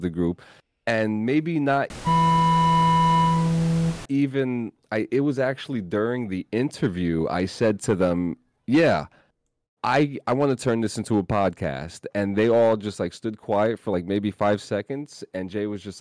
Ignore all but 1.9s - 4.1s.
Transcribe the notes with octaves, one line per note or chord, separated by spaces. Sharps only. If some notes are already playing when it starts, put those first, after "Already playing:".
E3 B5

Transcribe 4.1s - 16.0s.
even I it was actually during the interview I said to them, Yeah, I I want to turn this into a podcast. And they all just like stood quiet for like maybe five seconds. And Jay was just